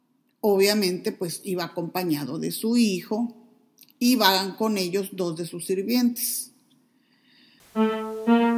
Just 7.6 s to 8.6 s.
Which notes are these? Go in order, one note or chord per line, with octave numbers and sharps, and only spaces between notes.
A3
A#3